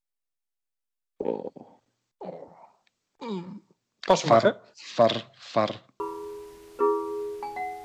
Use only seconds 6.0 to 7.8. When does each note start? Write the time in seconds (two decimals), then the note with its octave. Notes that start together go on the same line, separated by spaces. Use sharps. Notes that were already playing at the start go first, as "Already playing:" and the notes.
Already playing: E4 G#4 B4 B5
6.79 E4 G#4 B4
7.43 G#5
7.56 F#5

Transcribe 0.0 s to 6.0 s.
Oh. oh. Mm. Pas maar, hè? Var, var.